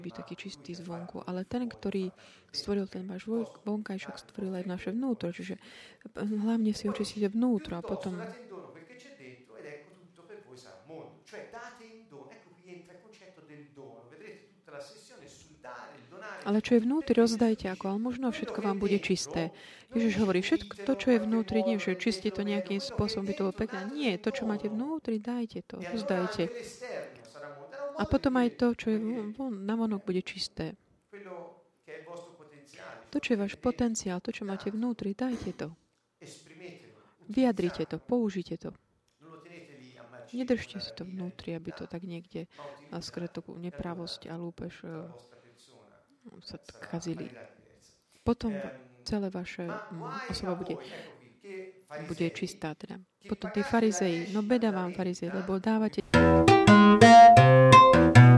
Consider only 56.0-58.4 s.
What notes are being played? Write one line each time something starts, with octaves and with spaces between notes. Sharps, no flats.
E2
G4
G#3
A#3
C3
C5
E2
B2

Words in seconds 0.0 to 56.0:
byť taký čistý zvonku, ale ten, ktorý stvoril ten váš vonkajšok, stvoril aj naše vnútro. Čiže hlavne si očistíte vnútro a potom Ale čo je vnútri, rozdajte ako, ale možno všetko vám bude čisté. Ježiš hovorí, všetko to, čo je vnútri, nie, že čistí to nejakým spôsobom, by to bolo pekné. Nie, to, čo máte vnútri, dajte to, rozdajte. A potom aj to, čo je na vonok, bude čisté. To, čo je váš potenciál, to, čo máte vnútri, dajte to. Vyjadrite to, použite to. Nedržte si to vnútri, aby to tak niekde tú nepravosť a lúpež e, sa kazili. Potom celé vaše osoba bude, bude čistá. Teda. Potom tí farizeji, no beda vám farizej, lebo dávate